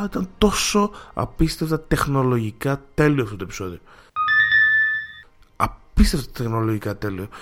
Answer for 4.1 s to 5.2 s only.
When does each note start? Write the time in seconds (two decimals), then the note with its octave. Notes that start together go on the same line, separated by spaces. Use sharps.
4.16 D#6
4.28 A6
4.40 A#6
4.52 A6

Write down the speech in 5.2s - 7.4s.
Απίστευτα τεχνολογικά τέλειο.